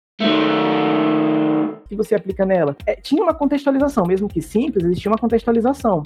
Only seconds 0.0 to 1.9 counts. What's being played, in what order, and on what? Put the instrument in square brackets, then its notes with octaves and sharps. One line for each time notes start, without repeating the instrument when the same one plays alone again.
[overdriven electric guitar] D#3 A3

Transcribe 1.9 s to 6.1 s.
que você aplica nela. É, tinha uma contextualização, mesmo que simples, existia uma contextualização.